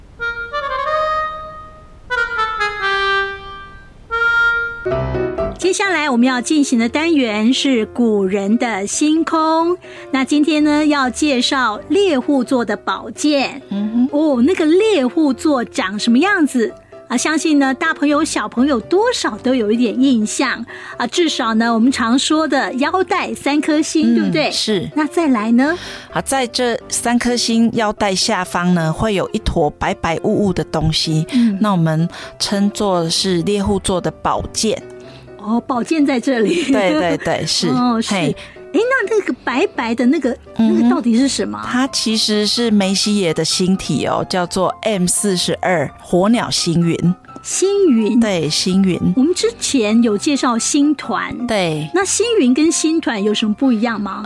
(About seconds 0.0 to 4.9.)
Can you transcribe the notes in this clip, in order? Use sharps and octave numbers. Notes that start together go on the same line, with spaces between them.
A#4
D5
C#5
C5
C#5
D#5
B4
A#4
A4
G#4
G4
A#4